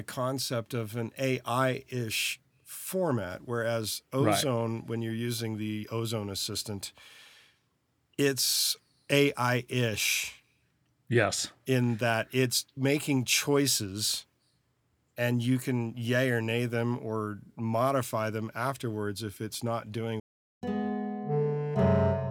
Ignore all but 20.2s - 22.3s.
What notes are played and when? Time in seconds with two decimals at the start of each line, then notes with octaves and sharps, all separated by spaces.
20.63 G#3 B3
21.25 D3
21.76 F#2 C3 G#3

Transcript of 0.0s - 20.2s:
concept of an AI ish format, whereas Right. Ozone, when you're using the Ozone Assistant, it's AI ish Yes. in that it's making choices and you can yay or nay them or modify them afterwards if it's not doing